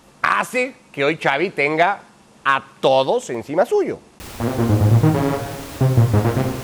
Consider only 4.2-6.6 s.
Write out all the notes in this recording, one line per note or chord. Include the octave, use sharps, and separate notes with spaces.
A#2
C3
A#2
G#2
G#2
A#2
D#3
C#3
C3
A#2
G#2
A#2
C3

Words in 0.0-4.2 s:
hace que hoy Xavi tenga a todos encima suyo.